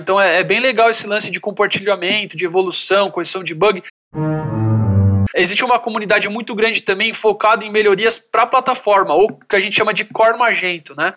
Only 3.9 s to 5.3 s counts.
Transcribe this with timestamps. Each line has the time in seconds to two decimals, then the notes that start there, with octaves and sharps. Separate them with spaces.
4.14 D#3
4.47 A2
4.79 G2